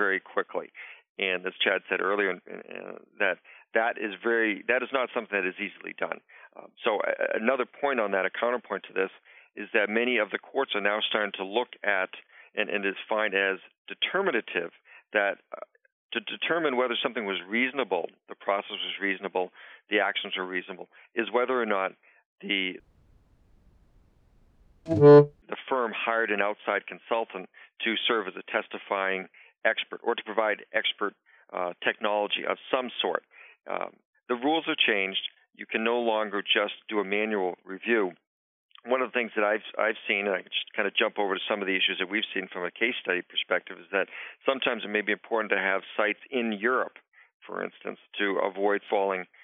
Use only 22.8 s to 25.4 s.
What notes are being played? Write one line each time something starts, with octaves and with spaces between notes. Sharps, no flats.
E3
G#2
D3